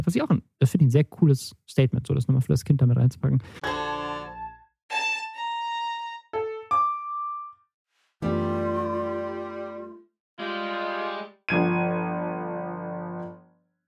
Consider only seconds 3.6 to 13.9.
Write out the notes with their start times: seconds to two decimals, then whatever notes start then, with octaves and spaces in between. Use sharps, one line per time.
3.64 A#1 D3 F#4 C5 A5 G#6
4.90 A5
5.35 A#5
6.33 A4
6.71 D6
8.22 F#2 E3 G3 A3 B3 D4 F4
10.39 G3 G#3 F4
11.49 G1 F3 G#6 D#7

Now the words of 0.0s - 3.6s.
Was ich auch, das finde ich ein sehr cooles Statement, so das nochmal für das Kind damit reinzupacken.